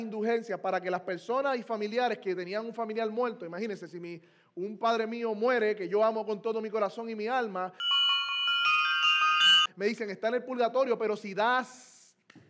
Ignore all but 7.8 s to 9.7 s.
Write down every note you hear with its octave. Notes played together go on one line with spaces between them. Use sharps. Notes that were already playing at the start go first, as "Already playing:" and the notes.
Already playing: F6 F#7
C#6
C#6
C#6
F6
D#6 D#7
G6
D#6 F7
D#6
G6 F#7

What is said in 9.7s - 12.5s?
me dicen, está en el purgatorio, pero si das